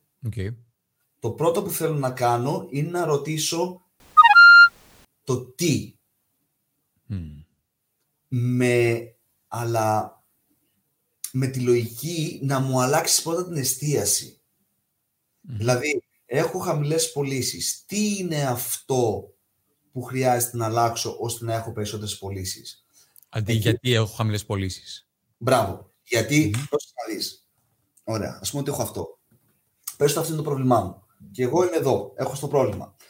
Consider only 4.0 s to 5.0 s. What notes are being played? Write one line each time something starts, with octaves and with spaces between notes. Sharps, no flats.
D#6
A#5
G#5
F6